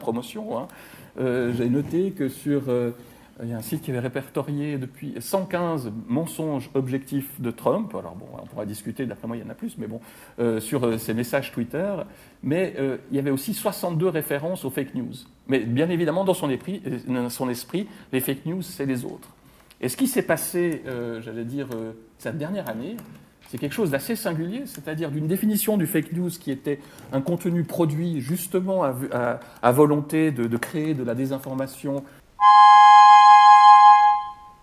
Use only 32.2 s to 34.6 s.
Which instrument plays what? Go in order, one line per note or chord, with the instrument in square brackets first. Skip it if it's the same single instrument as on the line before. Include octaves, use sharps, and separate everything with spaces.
[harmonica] G#5 C6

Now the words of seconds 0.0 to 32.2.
promotion. Hein. Euh, j'ai noté que sur... Euh, il y a un site qui avait répertorié depuis 115 mensonges objectifs de Trump. Alors bon, on pourra discuter, d'après moi il y en a plus, mais bon, sur ces messages Twitter. Mais il y avait aussi 62 références aux fake news. Mais bien évidemment, dans son dans son esprit les fake news, c'est les autres. Et ce qui s'est passé, euh, j'allais dire, euh, cette dernière année, c'est quelque chose d'assez singulier, c'est-à-dire d'une définition du fake news qui était un contenu produit justement à, volonté de, créer de la désinformation